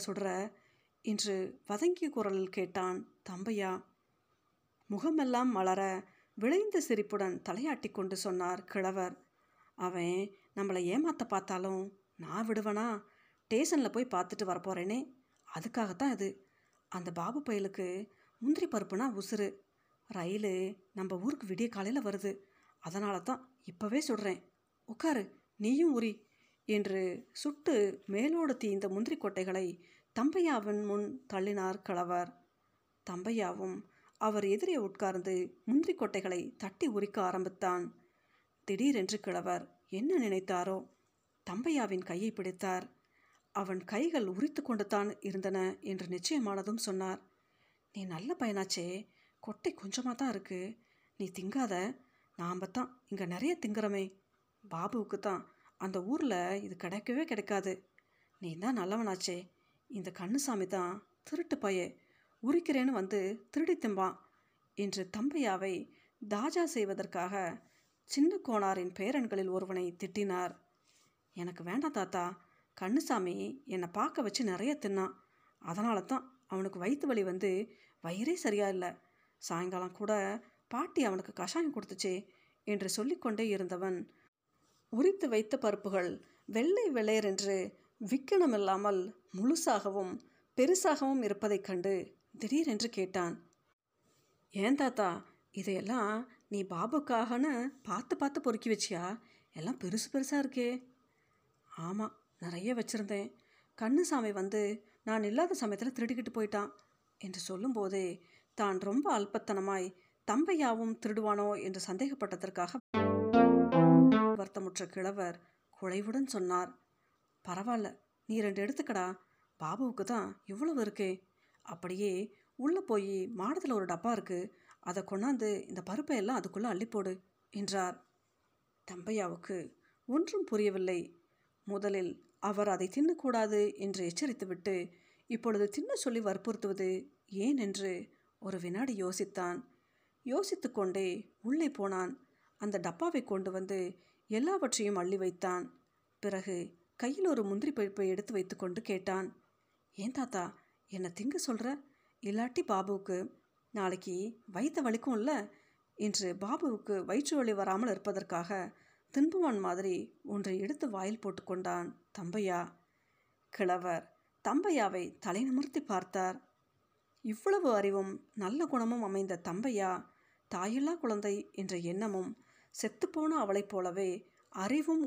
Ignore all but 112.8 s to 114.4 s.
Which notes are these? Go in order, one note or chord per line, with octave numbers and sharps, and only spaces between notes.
G2 A3
F2 A#3
E3 C4
A3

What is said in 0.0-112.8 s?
சுடுற? என்று வதங்கிய குரலில் கேட்டான் தம்பையா. முகமெல்லாம் மலர விளைந்த சிரிப்புடன் தலையாட்டி கொண்டு சொன்னார் கிழவர். அவன் நம்மளை ஏமாத்த பார்த்தாலும் நான் விடுவனா? ஸ்டேஷனில் போய் பார்த்துட்டு வரப்போகிறேனே அதுக்காகத்தான் இது. அந்த பாபு பயலுக்கு முந்திரி பருப்புனா உசுறு. ரயிலு நம்ம ஊருக்கு விடிய காலையில் வருது. அதனால தான் இப்போவே சொல்கிறேன் உட்காரு நீயும் உரி என்று சுட்டு மேலோடு தீய்ந்த முந்திரி கொட்டைகளை தம்பையாவின் முன் தள்ளினார் கழவர் தம்பையாவும் அவர் எதிரே உட்கார்ந்து முந்திரி கொட்டைகளை தட்டி உரிக்க ஆரம்பித்தான். திடீரென்று கிழவர் என்ன நினைத்தாரோ? தம்பையாவின் கையை பிடித்தார். அவன் கைகள் உரித்து கொண்டு தான் இருந்தன என்று நிச்சயமானதும் சொன்னார். நீ நல்ல பையனாச்சே. கொட்டை கொஞ்சமாக தான் இருக்கு. நீ திங்காத. நாம் தான் இங்கே நிறைய திங்குறமே. பாபுவுக்கு தான் அந்த ஊரில் இது கிடைக்கவே கிடைக்காது. நீ தான் நல்லவனாச்சே. இந்த கண்ணுசாமி தான் திருட்டு பையே உரிக்கிறேன்னு வந்து திருடி திம்பான் என்று தம்பையாவை தாஜா செய்வதற்காக சின்ன கோணாரின் பேரன்களில் ஒருவனை திட்டினார். எனக்கு வேண்டாம் தாத்தா. கண்ணுசாமி என்னை பார்க்க வச்சு நிறைய தின்னான். அதனால தான் அவனுக்கு வயிற்று வலி வந்து வயிறே சரியா இல்லை. சாயங்காலம் கூட பாட்டி அவனுக்கு கஷாயம் கொடுத்துச்சே என்று சொல்லிக்கொண்டே இருந்தவன். உரித்து வைத்த பருப்புகள் வெள்ளை வெள்ளையரென்று விக்கணமில்லாமல் முழுசாகவும் பெருசாகவும் இருப்பதைக் கண்டு திடீரென்று கேட்டான். ஏன் தாத்தா இதையெல்லாம் நீ பாபுக்காகன்னு பார்த்து பார்த்து பொறுக்கி வச்சியா? எல்லாம் பெருசு பெருசாக இருக்கே. ஆமாம் நிறைய வச்சுருந்தேன். கண்ணுசாமி வந்து நான் இல்லாத சமயத்தில் திருடிக்கிட்டு போயிட்டான் என்று சொல்லும்போதே தான் ரொம்ப அல்பத்தனமாய் தம்பையாவும் திருடுவானோ என்று சந்தேகப்பட்டதற்காக